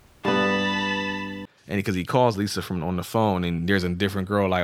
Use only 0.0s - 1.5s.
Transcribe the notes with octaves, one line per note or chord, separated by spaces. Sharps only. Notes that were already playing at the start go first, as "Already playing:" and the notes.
G2 B3 A5 B5